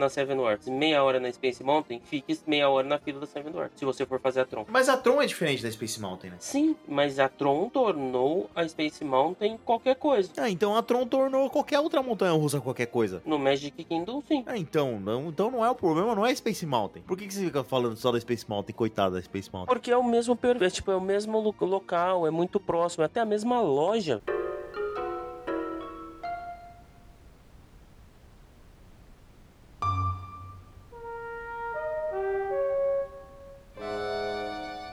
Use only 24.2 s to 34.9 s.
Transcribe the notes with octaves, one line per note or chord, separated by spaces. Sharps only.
F4 F#4 G#4 A#4 C5 D5
G#4 F6
F4 B4 F#5 E6
E4 F#4 A#4 C#5 D#5 E6
C#6 E6
F5 F6
F#2 D6
A#4
D#5
G4
C#5
G#2 C5 D5 E5 F#5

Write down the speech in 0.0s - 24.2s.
na Seven Dwarfs e meia hora na Space Mountain, fique meia hora na fila da Seven Dwarfs, se você for fazer a Tron. Mas a Tron é diferente da Space Mountain, né? Sim, mas a Tron tornou a Space Mountain qualquer coisa. Ah, então a Tron tornou qualquer outra montanha russa qualquer coisa. No Magic Kingdom, sim. Ah, então, não, então não é o problema, não é Space Mountain. Por que, que você fica falando só da Space Mountain, coitada da Space Mountain? Porque é o mesmo per- é, tipo, é o mesmo lo- local, é muito próximo, é até a mesma loja.